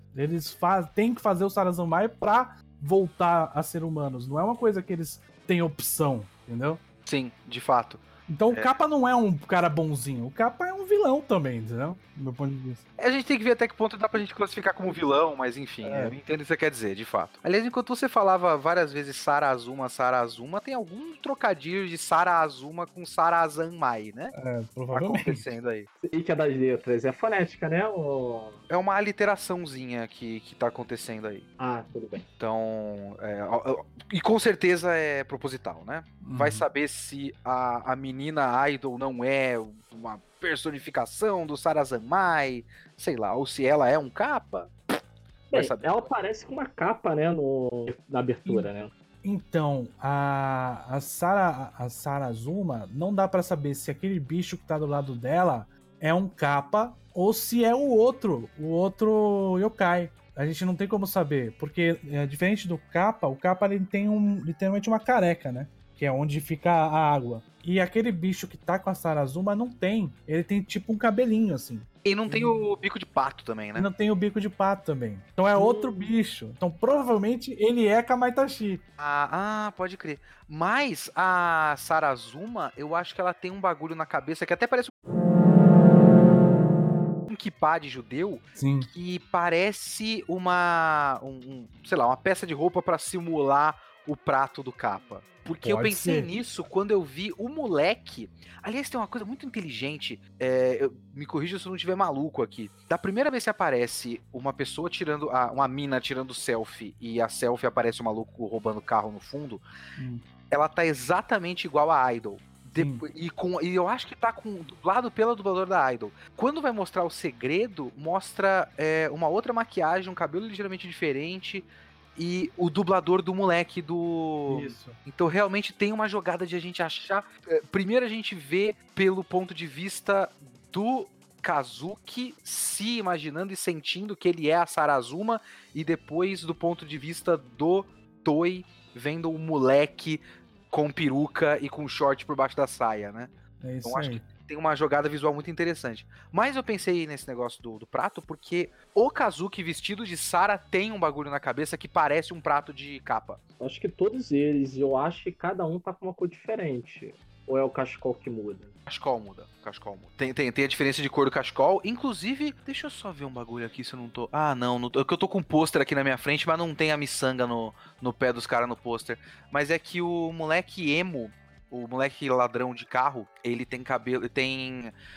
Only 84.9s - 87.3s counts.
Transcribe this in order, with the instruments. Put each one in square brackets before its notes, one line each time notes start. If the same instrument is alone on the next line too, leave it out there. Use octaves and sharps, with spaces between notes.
[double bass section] C3 D#3 F3 F#3 G#3 A3